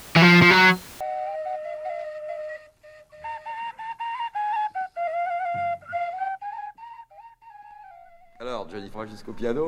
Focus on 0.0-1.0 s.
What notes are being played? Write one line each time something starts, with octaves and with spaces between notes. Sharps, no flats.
E3
F3
F3
F#3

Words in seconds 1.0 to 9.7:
Piano.